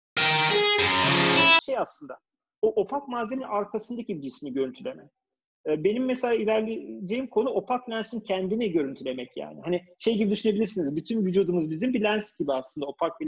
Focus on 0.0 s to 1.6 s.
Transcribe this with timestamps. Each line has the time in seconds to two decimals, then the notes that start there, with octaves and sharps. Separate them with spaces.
0.17 A#4 G5
0.50 G#4
0.79 F#2
1.04 C#3 F3
1.37 E4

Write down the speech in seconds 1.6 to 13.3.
şey aslında. O opak malzemenin arkasındaki bir cismi görüntüleme. Ee, benim mesela ilerleyeceğim konu opak lensin kendini görüntülemek yani. Hani şey gibi düşünebilirsiniz. Bütün vücudumuz bizim bir lens gibi aslında. Opak bir